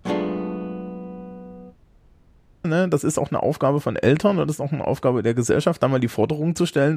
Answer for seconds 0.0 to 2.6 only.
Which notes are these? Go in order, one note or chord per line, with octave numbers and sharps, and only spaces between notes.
F#3 G#3 A3 B3 D4 F4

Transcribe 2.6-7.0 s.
ne, das ist auch eine Aufgabe von Eltern und das ist auch eine Aufgabe der Gesellschaft, da mal die Forderung zu stellen,